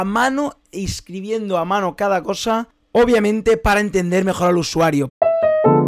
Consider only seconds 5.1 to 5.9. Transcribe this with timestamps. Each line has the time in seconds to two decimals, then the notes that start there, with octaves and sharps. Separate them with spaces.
5.22 E5
5.43 D#5
5.64 D3 F3 G#3 B3 A4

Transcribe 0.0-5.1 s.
mano, escribiendo a mano cada cosa, obviamente para entender mejor al usuario,